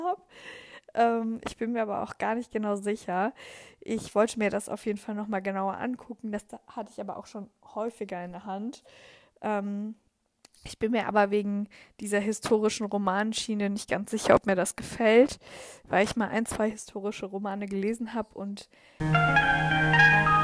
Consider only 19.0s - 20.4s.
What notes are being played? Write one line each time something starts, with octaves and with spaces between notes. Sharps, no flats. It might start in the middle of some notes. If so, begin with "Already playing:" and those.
Already playing: D#3
F5
C#4
G#5
G5
D#3 G5
A#5
G#5
G#3
D#6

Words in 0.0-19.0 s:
habe. Ähm, ich bin mir aber auch gar nicht genau sicher. Ich wollte mir das auf jeden Fall nochmal genauer angucken. Das hatte ich aber auch schon häufiger in der Hand. Ähm, ich bin mir aber wegen dieser historischen Romanschiene nicht ganz sicher, ob mir das gefällt, weil ich mal ein, zwei historische Romane gelesen habe und